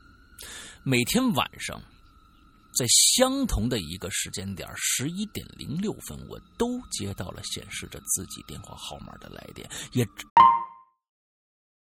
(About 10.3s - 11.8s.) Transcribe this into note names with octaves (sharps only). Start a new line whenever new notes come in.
A#5 C6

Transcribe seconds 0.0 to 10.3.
每天晚上在相同的一个时间点十一点零六分，我都接到了显示着自己电话号码的来电，也